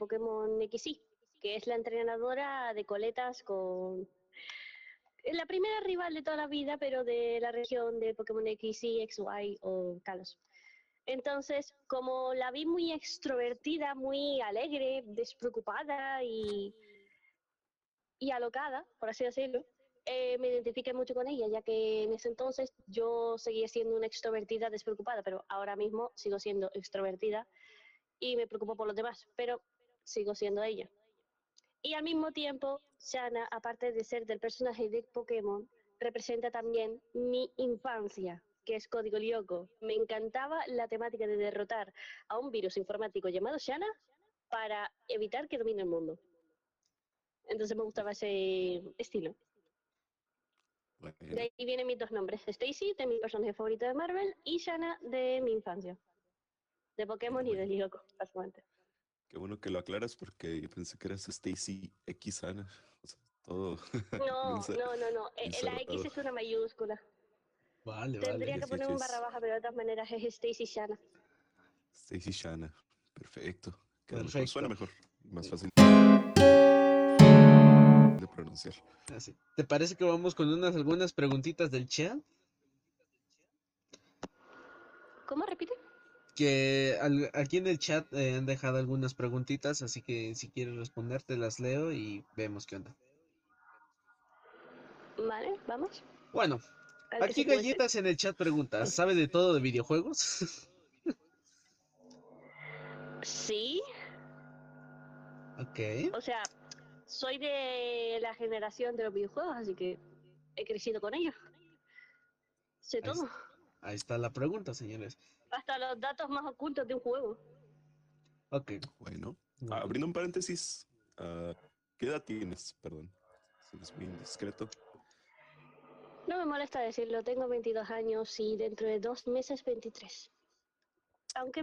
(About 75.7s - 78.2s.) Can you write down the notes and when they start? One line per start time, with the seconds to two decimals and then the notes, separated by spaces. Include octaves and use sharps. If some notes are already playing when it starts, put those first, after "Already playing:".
75.77 G#3 C4 G4 B4 E5
76.36 C#4 G4
77.19 D3 D#3 F#3 G#3 A3 D4